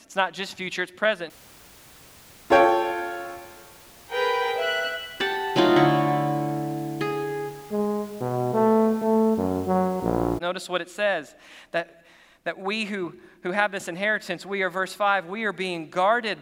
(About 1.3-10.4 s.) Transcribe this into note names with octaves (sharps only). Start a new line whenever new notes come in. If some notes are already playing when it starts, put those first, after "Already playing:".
F4 A4 C#5 G5
G#4 A#4 B4 G5
E5 F#6
G4 F#5 A5
F#3 A3 D#4 F4
D3 E4 C#6
G#4
G#3
B2
A3
A3
F#2
F#3
A#1